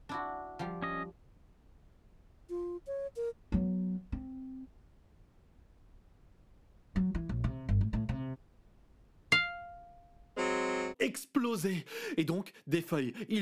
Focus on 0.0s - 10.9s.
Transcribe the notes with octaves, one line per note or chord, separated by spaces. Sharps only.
D4 E4 F#4
F3 G3
C#4 D#5
F4
C#5
A#4
F#3 B3
C4
F#3
E3
A#1
C3
G1
A2
A2
C3
F5
F#3 G#3 C4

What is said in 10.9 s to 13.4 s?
explosé. Et donc, des feuilles, il